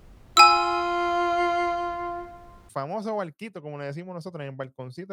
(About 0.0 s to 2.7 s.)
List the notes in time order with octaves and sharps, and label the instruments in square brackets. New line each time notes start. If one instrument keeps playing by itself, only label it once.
[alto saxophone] F4 [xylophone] G#5 E6